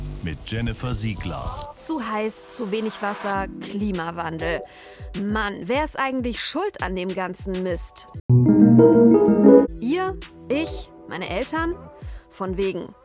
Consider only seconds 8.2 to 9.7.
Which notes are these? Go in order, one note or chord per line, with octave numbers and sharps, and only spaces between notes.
B2
G#3 D#4
A#3
E4 A#4
A#3
E4 G#4
G#3
C#4 G#4 B4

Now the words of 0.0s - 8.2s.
Mit Jennifer Siegler. Zu heiß, zu wenig Wasser, Klimawandel. Mann, wer ist eigentlich schuld an dem ganzen Mist?